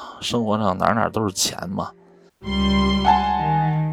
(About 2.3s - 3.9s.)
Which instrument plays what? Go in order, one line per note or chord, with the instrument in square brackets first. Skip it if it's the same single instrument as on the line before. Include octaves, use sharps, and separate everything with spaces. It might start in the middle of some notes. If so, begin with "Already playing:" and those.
[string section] C#2 G3 C6
[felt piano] F#5 G#5 A5
[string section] D#3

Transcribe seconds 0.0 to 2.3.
生活上哪哪都是钱嘛。